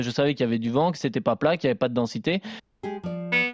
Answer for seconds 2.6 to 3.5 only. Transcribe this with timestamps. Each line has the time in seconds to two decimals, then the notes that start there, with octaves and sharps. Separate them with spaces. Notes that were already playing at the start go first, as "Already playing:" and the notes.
2.83 G#3 G4 G#4
3.03 F3 D5
3.32 B3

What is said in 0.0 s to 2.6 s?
Je savais qu'il y avait du vent, que c'était pas plat, qu'il y avait pas de densité.